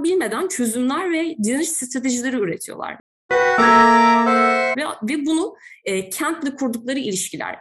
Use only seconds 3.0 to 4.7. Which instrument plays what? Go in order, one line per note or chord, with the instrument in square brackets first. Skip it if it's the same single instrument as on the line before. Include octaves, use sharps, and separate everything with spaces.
[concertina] F#4 [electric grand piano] B4 G5 [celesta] B6
[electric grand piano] A#3 A4 A#6 [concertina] E5 A#5 D6 [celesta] E6 G#6
[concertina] C5 E5 F#5 [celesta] E6